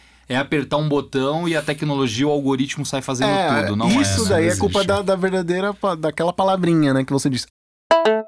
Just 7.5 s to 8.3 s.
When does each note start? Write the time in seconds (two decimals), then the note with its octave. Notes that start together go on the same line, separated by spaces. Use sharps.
7.91 E4
8.05 A3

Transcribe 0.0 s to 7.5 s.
é apertar um botão e a tecnologia, o algoritmo sai fazendo é, tudo. Não isso é, daí é culpa da, da, verdadeira, daquela palavrinha, né, que você disse,